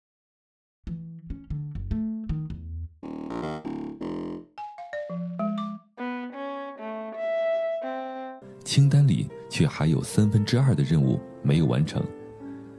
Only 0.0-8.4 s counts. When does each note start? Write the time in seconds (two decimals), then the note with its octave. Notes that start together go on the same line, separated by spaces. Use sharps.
0.87 E3
1.30 C#4
1.50 D3
1.75 F#1
1.91 A3
2.29 D#3
2.50 E2
3.02 D#1
3.30 A#1
3.42 D#2
3.64 D1
4.01 F1
4.58 G#5
4.78 F5
4.93 D5
5.10 F3
5.39 G#3
5.58 D6
5.98 B3
6.34 C#4
6.79 A3
7.15 E5
7.82 C4